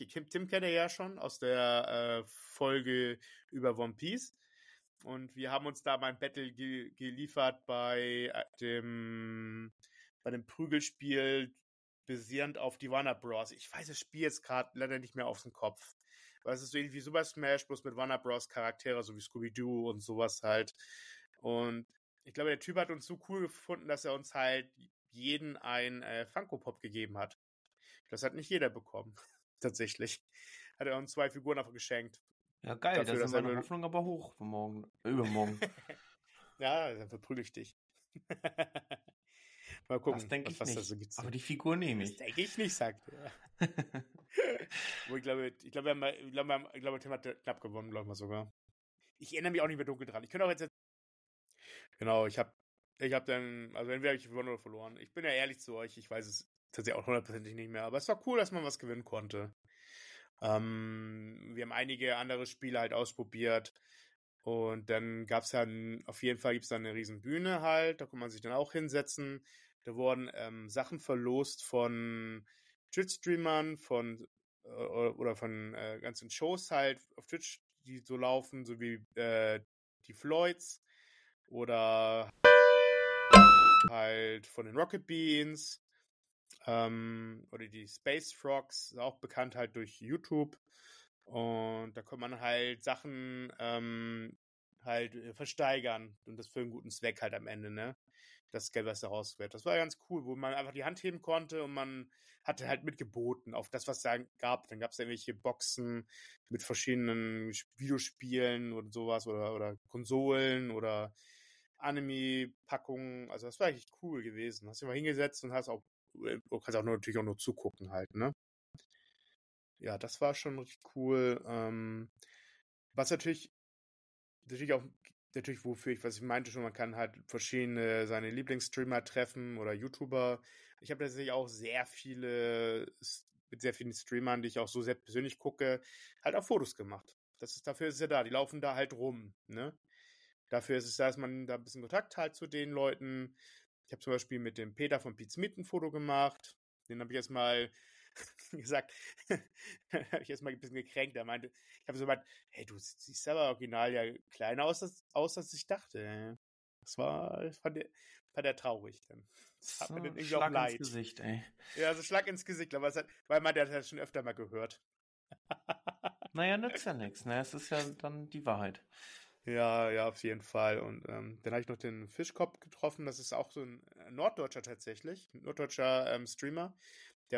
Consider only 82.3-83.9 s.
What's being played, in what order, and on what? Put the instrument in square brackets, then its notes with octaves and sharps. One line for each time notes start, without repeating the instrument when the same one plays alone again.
[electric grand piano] B4 D5 G6
[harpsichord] C5 F5 [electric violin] E6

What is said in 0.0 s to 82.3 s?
Tim, Tim kennt er ja schon aus der äh, Folge über One Piece. Und wir haben uns da mein Battle ge geliefert bei äh, dem, bei dem Prügelspiel basierend auf die Warner Bros. Ich weiß das Spiel jetzt gerade leider nicht mehr auf den Kopf. Weil es ist so ähnlich wie Super Smash, bloß mit Warner Bros. Charaktere, so wie Scooby-Doo und sowas halt. Und ich glaube, der Typ hat uns so cool gefunden, dass er uns halt jeden ein äh, Funko Pop gegeben hat. Das hat nicht jeder bekommen. Tatsächlich. Hat er uns zwei Figuren einfach geschenkt. Ja, geil, Dafür, da sind meine Hoffnung aber hoch für morgen, äh, übermorgen. ja, dann verprügel ich dich. Mal gucken, das denke ich was, nicht. So gibt. Aber die Figur nehme ich. Das denke ich nicht, sagt er. Ich glaube, ich glaube, wir haben, ich glaube, ich glaube, Tim hat knapp gewonnen, glaube ich mal sogar. Ich erinnere mich auch nicht mehr dunkel dran. Ich könnte auch jetzt. Genau, ich habe ich habe dann, also entweder habe ich gewonnen oder verloren. Ich bin ja ehrlich zu euch, ich weiß es tatsächlich auch hundertprozentig nicht mehr, aber es war cool, dass man was gewinnen konnte. Ähm, wir haben einige andere Spiele halt ausprobiert. Und dann gab's dann, auf jeden Fall gibt's dann eine riesen Bühne halt, da kann man sich dann auch hinsetzen. Da wurden ähm, Sachen verlost von Twitch-Streamern, von äh, oder von äh, ganzen Shows halt auf Twitch, die so laufen, so wie äh, die Floyds oder